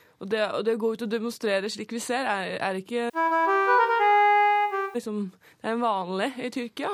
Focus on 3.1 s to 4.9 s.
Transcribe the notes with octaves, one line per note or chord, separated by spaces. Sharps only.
E4
E4
G4
B4
A#4
A#4
G#4
G4